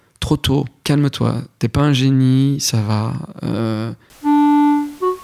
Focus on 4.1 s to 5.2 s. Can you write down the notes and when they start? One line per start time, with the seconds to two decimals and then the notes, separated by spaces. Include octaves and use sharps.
4.24 D4
5.02 F#4